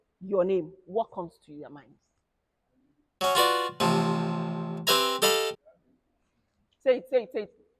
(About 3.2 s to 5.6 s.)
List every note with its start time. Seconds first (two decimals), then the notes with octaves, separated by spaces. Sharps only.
3.21 F#3 C#4
3.35 F4 F#4 B4 D5
3.80 A1 C3 F3
4.87 C4 G4 B4 E5 G#5 A#5
5.22 G4 A4 D#5 F5 B5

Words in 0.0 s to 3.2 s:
your name, what comes to your mind?